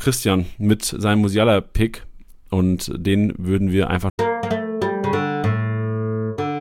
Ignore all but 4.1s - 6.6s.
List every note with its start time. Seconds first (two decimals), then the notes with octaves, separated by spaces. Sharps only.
4.19 A#3
4.43 A#3
4.51 A3
4.82 G3
5.04 C#3
5.13 D3
5.44 A2
6.38 D3